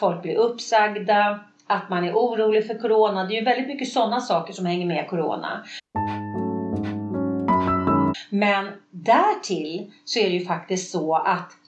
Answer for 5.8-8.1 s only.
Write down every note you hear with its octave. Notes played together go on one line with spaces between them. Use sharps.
G#2 A5
F#3 A3 C#4
G#2
F#3 C#4
F#2 B5
E6
D#3 G#3 C#4 E6